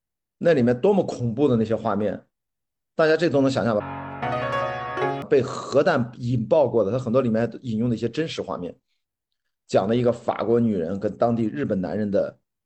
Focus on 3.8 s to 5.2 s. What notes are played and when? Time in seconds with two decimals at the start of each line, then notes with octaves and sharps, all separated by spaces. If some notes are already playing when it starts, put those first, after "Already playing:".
Already playing: F#1 F#2 C#3 G#5
4.22 C#2 B2 F#5
4.32 D#5
4.42 C#5
4.52 C#5
4.62 D#5
4.97 F#4
5.01 C#3 G#4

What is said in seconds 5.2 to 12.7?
被核弹引爆过的，他很多里面引用的一些真实画面，讲的一个法国女人跟当地日本男人的